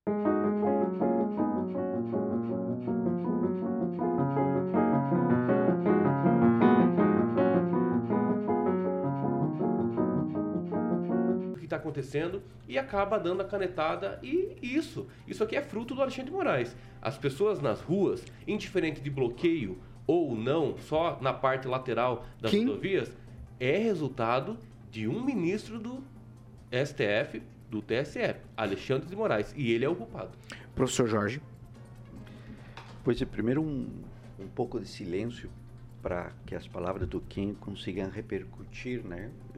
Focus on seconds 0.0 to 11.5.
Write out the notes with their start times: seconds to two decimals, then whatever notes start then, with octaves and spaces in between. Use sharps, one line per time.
0.07 G#3
0.25 D#4 F#4
0.44 G#3
0.62 C#4 F4 G#4
0.81 F#3
1.00 A#3 C#4 F4 G#4
1.19 G#3
1.37 B3 D#4 G#4
1.56 F#3
1.75 C#4 F#4
1.93 A#2
2.12 G#3 C#4 F#4
2.31 A#2
2.49 F#3 C#4
2.68 B2
2.87 F#3 A#3
3.06 F3
3.24 G#3 B3
3.43 F#3
3.62 A#3 C#4 F#4
3.80 F3
3.99 B3 F4 G#4
4.18 C#3
4.36 F#3 C#4 G#4
4.55 F#3
4.74 A#3 D#4 G#4
4.92 C#3
5.11 F3 B3
5.30 B2
5.48 G#3 C#4 F#4
5.67 F3
5.86 G#3 D#4 F#4
6.05 C#3
6.23 F3 A#3
6.42 A#2
6.61 G#3 B3 F#4
6.79 F3
6.98 G#3 D#4 F#4
7.17 A#2
7.35 F#3 C#4 F#4
7.54 F3
7.73 B3 F#4
7.91 A#2
8.10 G#3 B3
8.29 G#3
8.48 B3 F4 G#4
8.66 F#3
8.84 C#4 G#4
9.04 C#3
9.22 G#3 B3 F4
9.41 D#3
9.60 F#3 A#3 F4 G#4
9.78 A#2
9.97 F#3 B3 D#4
10.15 D#3
10.35 G#3 D#4
10.53 F3
10.72 A#3 D#4 G#4
10.91 F3
11.09 A#3 C#4 F#4
11.28 F#3